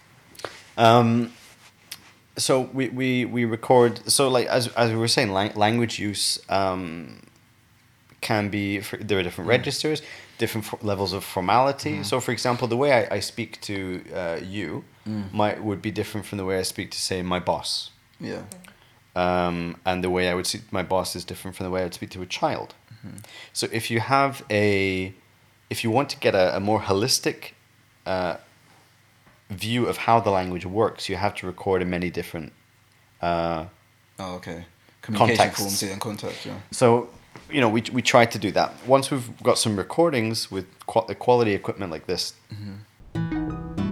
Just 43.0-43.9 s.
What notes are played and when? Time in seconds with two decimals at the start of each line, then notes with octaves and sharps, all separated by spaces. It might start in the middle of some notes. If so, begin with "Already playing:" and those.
43.15 A2 E3
43.32 G#1 D#4 F#5
43.47 F1 C2 D#6
43.78 G2 B2 G3 A3 E4